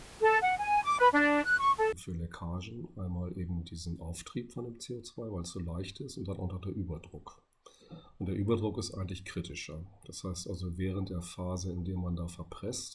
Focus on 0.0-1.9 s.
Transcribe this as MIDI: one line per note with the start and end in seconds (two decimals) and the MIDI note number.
0.21 0.38 69
0.43 0.53 78
0.59 0.81 80
0.83 0.96 86
0.99 1.08 71
1.13 1.43 62
1.44 1.56 90
1.59 1.71 85
1.77 1.89 69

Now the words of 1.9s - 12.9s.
für Leckagen. Einmal eben diesen Auftrieb von dem CO2, weil es so leicht ist, und dann auch noch der Überdruck. Und der Überdruck ist eigentlich kritischer. Das heißt also, während der Phase, in der man da verpresst